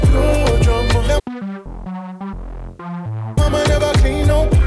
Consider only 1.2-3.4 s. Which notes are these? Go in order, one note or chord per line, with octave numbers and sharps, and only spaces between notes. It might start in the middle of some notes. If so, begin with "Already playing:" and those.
B3
G3
F1
F#3
G3
F1
F3
A2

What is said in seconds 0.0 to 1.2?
pure drama. Your